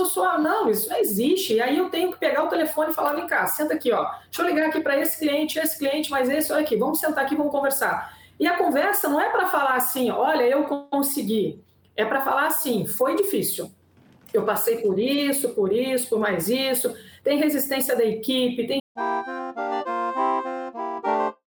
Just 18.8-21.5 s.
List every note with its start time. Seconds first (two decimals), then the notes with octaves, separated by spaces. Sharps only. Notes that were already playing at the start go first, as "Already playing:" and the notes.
18.97 A#3 E4 G4 G5
19.27 C4 F4
19.56 A#3 D4 G4 F5
19.71 D5
19.85 A#3 F4 C5
20.15 C4 E4 G4
20.45 C4 F4
20.74 A#3 E4 G4
21.03 A3 D4 G4 A#4
21.19 C5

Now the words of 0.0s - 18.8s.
sou, não, isso não existe. E aí eu tenho que pegar o telefone e falar, vem cá, senta aqui, ó. Deixa eu ligar aqui para esse cliente, esse cliente, mas esse, olha aqui, vamos sentar aqui, vamos conversar. E a conversa não é para falar assim, olha, eu consegui. É para falar assim, foi difícil. Eu passei por isso, por isso, por mais isso. Tem resistência da equipe, tem